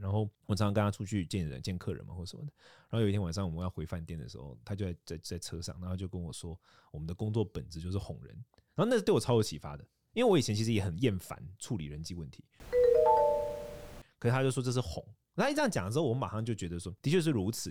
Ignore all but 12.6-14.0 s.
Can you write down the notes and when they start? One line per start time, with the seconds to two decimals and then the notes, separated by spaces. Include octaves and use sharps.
12.73 B4
12.84 A#4
12.95 D#5
13.06 A5
13.17 D5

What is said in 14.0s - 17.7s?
可是他就说这是哄。那一这样讲的时候，我马上就觉得说，的确是如此。